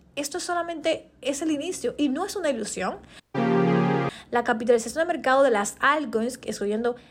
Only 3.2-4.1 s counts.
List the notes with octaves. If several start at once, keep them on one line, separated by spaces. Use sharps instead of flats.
C#3 F3 A#3 G4
G#4